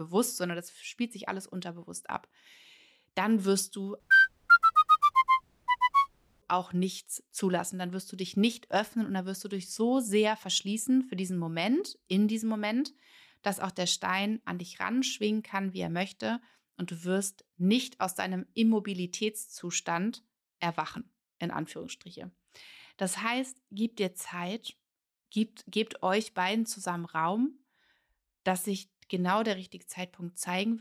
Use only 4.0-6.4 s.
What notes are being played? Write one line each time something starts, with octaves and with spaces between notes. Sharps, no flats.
G6
F6
E6
D#6
D#6
D6
C6
C6
B5
B5
C#6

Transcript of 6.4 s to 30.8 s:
auch nichts zulassen, dann wirst du dich nicht öffnen und dann wirst du dich so sehr verschließen für diesen Moment, in diesem Moment, dass auch der Stein an dich ranschwingen kann, wie er möchte, und du wirst nicht aus deinem Immobilitätszustand erwachen, in Anführungsstriche. Das heißt, gib dir Zeit, Gebt, gebt euch beiden zusammen Raum, dass sich genau der richtige Zeitpunkt zeigen